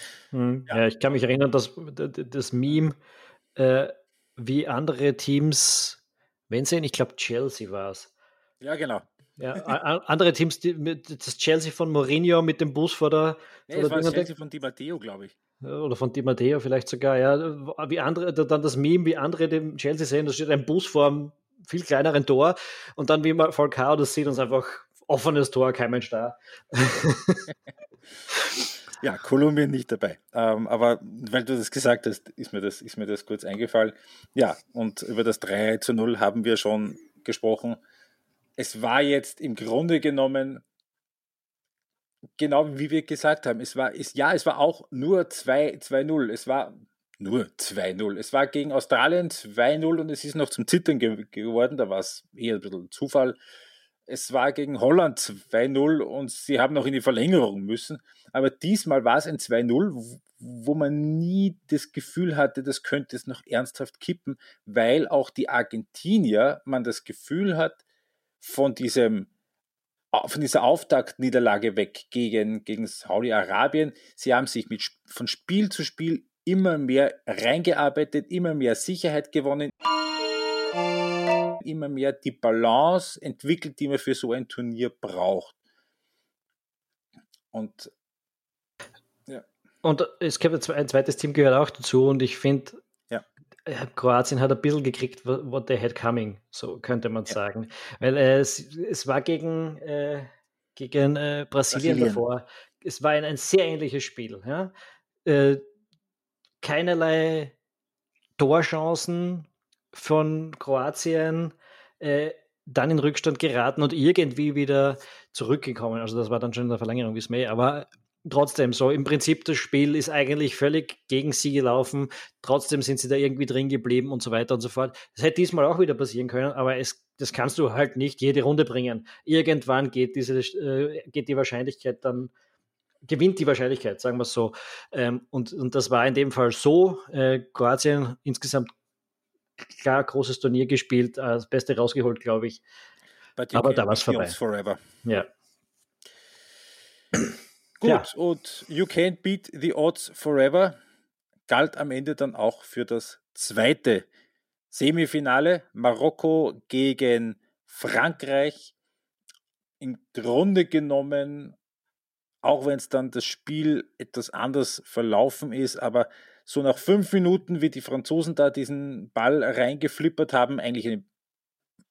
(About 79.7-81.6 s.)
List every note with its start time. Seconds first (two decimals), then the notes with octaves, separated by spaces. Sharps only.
79.85 D#4 B5 D6 F6
80.20 A4
80.74 F3 D5 F5 A5
81.27 E5 A#5 E7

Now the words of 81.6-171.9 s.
immer mehr die Balance entwickelt, die man für so ein Turnier braucht. Und ja. Und es gibt ein zweites Team gehört auch dazu und ich finde, ja. Äh, Kroatien hat ein bisschen gekriegt, what they had coming, so könnte man ja. sagen. Weil äh, es, es war gegen, äh, gegen äh, Brasilien, Brasilien, davor. Es war ein, ein sehr ähnliches Spiel. Ja? Äh, keinerlei Torchancen von Kroatien, äh, dann in Rückstand geraten und irgendwie wieder zurückgekommen. Also das war dann schon in der Verlängerung bis Mai. Aber trotzdem so, im Prinzip das Spiel ist eigentlich völlig gegen sie gelaufen. Trotzdem sind sie da irgendwie drin geblieben und so weiter und so fort. Das hätte diesmal auch wieder passieren können, aber es, das kannst du halt nicht jede Runde bringen. Irgendwann geht diese, äh, geht die Wahrscheinlichkeit dann gewinnt die Wahrscheinlichkeit, sagen wir es so. Ähm, und, und das war in dem Fall so. Äh, Kroatien insgesamt klar großes Turnier gespielt, äh, das Beste rausgeholt, glaube ich. Aber da war es vorbei. Forever. Ja. Gut, ja. und You Can't Beat the Odds Forever galt am Ende dann auch für das zweite Semifinale. Marokko gegen Frankreich. Im Grunde genommen auch wenn es dann das Spiel etwas anders verlaufen ist, aber so nach fünf Minuten, wie die Franzosen da diesen Ball reingeflippert haben, eigentlich eine